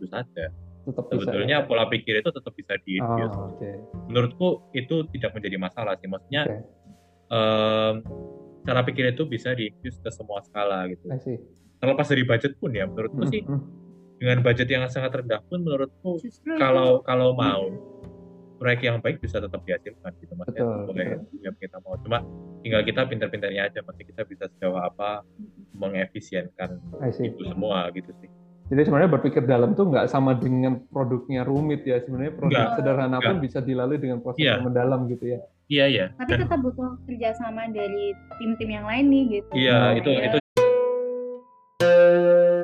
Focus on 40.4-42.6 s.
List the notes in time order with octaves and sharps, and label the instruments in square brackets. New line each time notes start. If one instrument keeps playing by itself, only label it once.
[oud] B3
F3